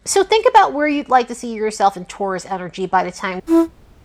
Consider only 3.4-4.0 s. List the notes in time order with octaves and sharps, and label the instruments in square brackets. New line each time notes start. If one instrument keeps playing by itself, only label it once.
[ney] E4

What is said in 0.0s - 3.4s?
So think about where you'd like to see yourself in Taurus energy by the time